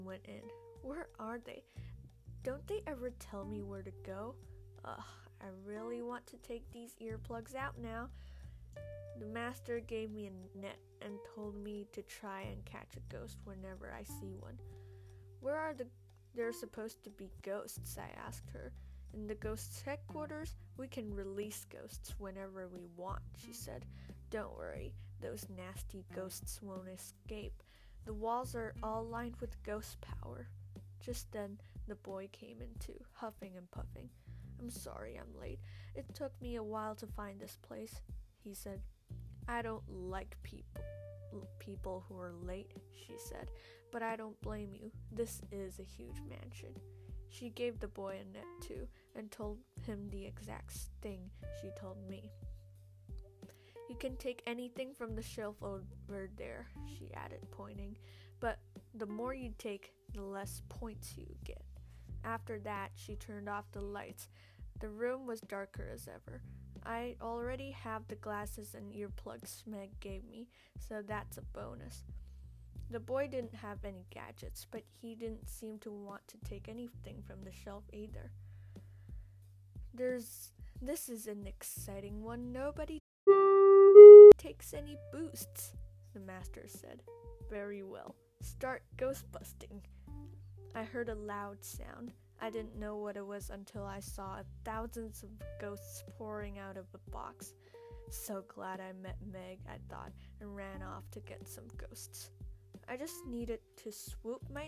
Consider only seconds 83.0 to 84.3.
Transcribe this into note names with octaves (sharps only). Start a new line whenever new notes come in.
G4
G#4